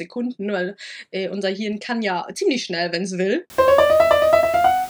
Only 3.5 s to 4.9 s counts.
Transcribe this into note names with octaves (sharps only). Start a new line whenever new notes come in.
C5
C#5
D5
D#5
E5
D5
D#5
E5
E5
F5
F#5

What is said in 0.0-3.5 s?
Sekunden, weil äh, unser Hirn kann ja ziemlich schnell, wenn es will.